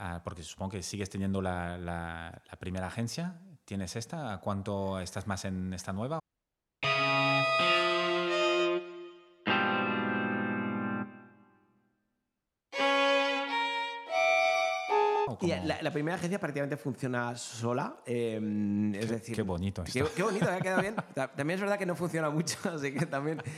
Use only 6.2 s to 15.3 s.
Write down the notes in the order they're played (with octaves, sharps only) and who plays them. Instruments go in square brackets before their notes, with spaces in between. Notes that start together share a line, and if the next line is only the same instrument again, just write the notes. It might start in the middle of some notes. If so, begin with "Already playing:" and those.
[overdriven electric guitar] C#3 [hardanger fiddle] E5 D#6
[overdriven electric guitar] F3
[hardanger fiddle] D#5
[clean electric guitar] G#2 B2 F3 G3 C4
[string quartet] C#4 B4 C#5
A#4
[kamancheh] E5 [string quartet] F#5 D6
[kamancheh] G#4 A5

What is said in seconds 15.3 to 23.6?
O la, primera agencia prácticamente funciona sola. Em, es decir, qué bonito esto. Qué, bonito, ha quedado bien. También es verdad que no funciona mucho, así que también.